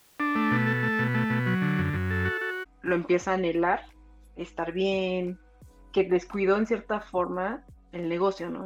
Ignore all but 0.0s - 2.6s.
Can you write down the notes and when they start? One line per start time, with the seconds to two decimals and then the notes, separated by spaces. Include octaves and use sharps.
0.20 D4
0.35 A3
0.51 B2
0.67 A4
0.83 A3
0.99 B2
1.14 A3
1.30 B2
1.46 F#3
1.62 D3
1.78 F#2
1.93 F#2
2.11 A4
2.25 F#4
2.41 F#4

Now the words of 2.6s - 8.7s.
lo empieza a anhelar, estar bien, que descuidó en cierta forma el negocio, ¿no?